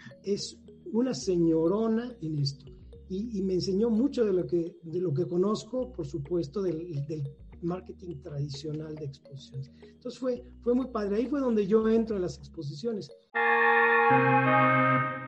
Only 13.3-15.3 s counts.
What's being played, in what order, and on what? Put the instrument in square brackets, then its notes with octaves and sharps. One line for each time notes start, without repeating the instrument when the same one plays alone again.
[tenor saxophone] A#3 [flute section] G#5 C#6 [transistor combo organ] A5
[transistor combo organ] C3 C4
[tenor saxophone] D#4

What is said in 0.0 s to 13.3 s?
es una señorona en esto y, me enseñó mucho de lo que, de lo que conozco, por supuesto, del, del marketing tradicional de exposiciones. Entonces fue, fue muy padre. Ahí fue donde yo entro en las exposiciones.